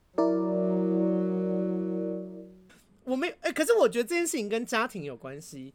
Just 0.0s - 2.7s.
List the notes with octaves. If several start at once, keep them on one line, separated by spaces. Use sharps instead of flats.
F#3 E4 A#4 D5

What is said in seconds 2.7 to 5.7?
我没哎、欸，可是我觉得这件事情跟家庭有关系。